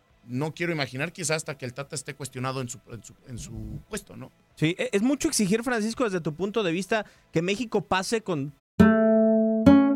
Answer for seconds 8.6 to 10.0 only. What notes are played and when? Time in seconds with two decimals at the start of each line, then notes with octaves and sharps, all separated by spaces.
8.80 A3
9.66 C#4